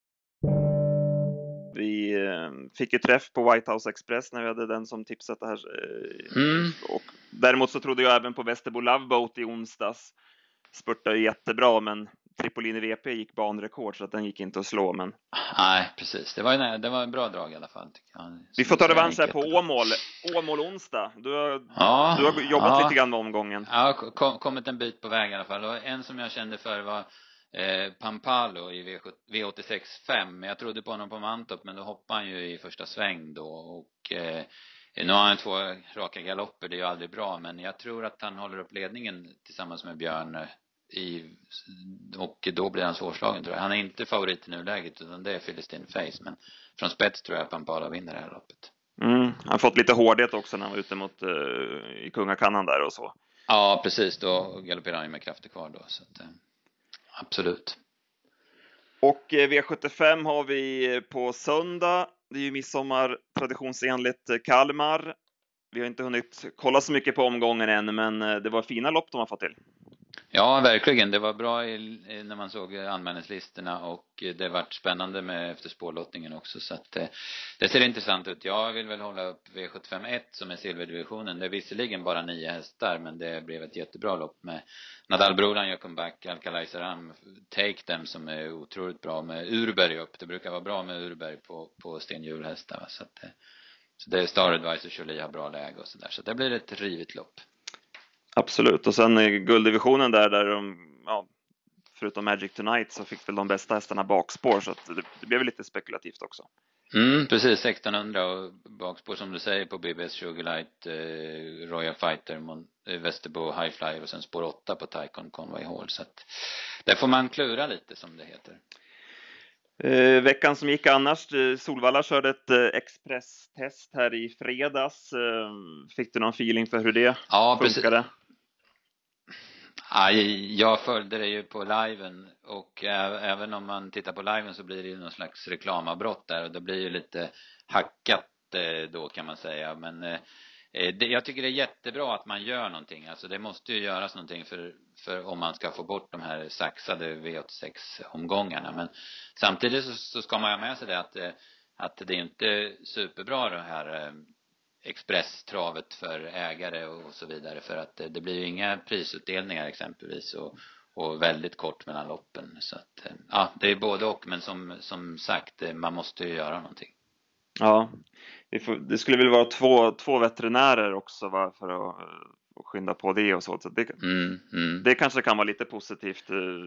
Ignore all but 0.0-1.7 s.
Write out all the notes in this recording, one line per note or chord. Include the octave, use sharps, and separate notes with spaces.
D3 G3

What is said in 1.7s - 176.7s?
Vi eh, fick ju träff på White House Express när vi hade den som tipsat det här. Eh, mm. Och däremot så trodde jag även på Västerbo Loveboat i onsdags. Spurtade ju jättebra, men Tripolini VP gick banrekord så att den gick inte att slå men Nej, precis. Det var, en, det var en bra drag i alla fall. Vi får ta revansch här på Åmål. Åmål onsdag. Du har, ja, du har jobbat ja. lite grann med omgången. Ja, kom, kommit en bit på väg i alla fall. Och en som jag kände för var eh, Pampalo i V86 5. Jag trodde på honom på Mantorp men då hoppade han ju i första sväng då och eh, nu har han två raka galopper, det är ju aldrig bra, men jag tror att han håller upp ledningen tillsammans med Björn eh, i, och då blir han svårslagen tror jag. Han är inte favorit i nuläget utan det är Philistine Face, men från spets tror jag att Pampala vinner det här loppet. Mm, han har fått lite hårdhet också när han var ute mot uh, i Kungakannan där och så. Ja, precis. Då galopperar han ju med krafter kvar då, så att, uh, absolut. Och eh, V75 har vi på söndag det är ju midsommar traditionsenligt Kalmar. Vi har inte hunnit kolla så mycket på omgången än, men det var fina lopp de har fått till. Ja, verkligen. Det var bra när man såg anmälningslistorna och det vart spännande med efter spårlottningen också så att eh, det, ser intressant ut. Jag vill väl hålla upp V751 som är silverdivisionen. Det är visserligen bara nio hästar men det blev ett jättebra lopp med Nadal Brolan gör comeback, Alcalay Saram, Take Them som är otroligt bra med Urberg upp. Det brukar vara bra med Urberg på, på stenhjulhästar så att det, så det är Star Advisor Jolie har bra läge och sådär. Så det blir ett rivigt lopp. Absolut, och sen i gulddivisionen där, där de, ja, förutom Magic Tonight så fick väl de bästa hästarna bakspår så att det, det blev lite spekulativt också. Mm, precis, 1600 och bakspår som du säger på BBS Sugarlight, eh, Royal Fighter, Mon eh, Västerbo High Flyer och sen spår 8 på Tycon Conway Hall så att där får man klura lite som det heter. Eh, veckan som gick annars, eh, Solvalla körde ett eh, expresstest här i fredags. Eh, fick du någon feeling för hur det ja, funkade? Precis. Aj, jag följde det ju på liven och även om man tittar på liven så blir det ju någon slags reklamavbrott där och det blir ju lite hackat då kan man säga. Men det, jag tycker det är jättebra att man gör någonting. Alltså det måste ju göras någonting för, för om man ska få bort de här saxade V86 omgångarna men samtidigt så, så ska man ju ha med sig det att att det är inte superbra det här expresstravet för ägare och så vidare för att det blir ju inga prisutdelningar exempelvis och, och väldigt kort mellan loppen så att eh, ja det är både och men som, som sagt eh, man måste ju göra någonting. Ja, det skulle väl vara två, två veterinärer också va, för att, att eh, skynda på det och så. så det, mm, mm. det kanske kan vara lite positivt